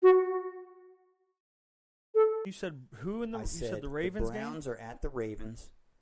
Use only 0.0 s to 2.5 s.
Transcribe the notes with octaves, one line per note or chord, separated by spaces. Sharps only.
F#4
A4